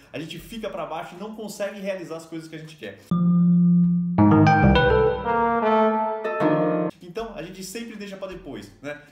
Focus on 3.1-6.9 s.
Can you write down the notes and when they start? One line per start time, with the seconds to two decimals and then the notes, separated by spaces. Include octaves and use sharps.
3.11 F3
4.18 G#2
4.31 D#3
4.47 G5
4.63 C2
4.75 B4
4.90 A4
5.25 A#3
5.62 A3
6.24 A4 D#5
6.40 D#3 F3 D4